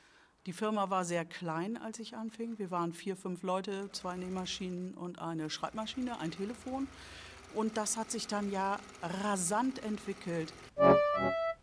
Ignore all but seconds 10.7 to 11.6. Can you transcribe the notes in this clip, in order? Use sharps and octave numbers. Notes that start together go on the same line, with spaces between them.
D2 C#3 F#3 C#4 E4 D5
E2 B2 G3 C#4 E5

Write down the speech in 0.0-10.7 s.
Die Firma war sehr klein, als ich anfing. Wir waren vier, fünf Leute, zwei Nähmaschinen und eine Schreibmaschine, ein Telefon. Und das hat sich dann ja rasant entwickelt.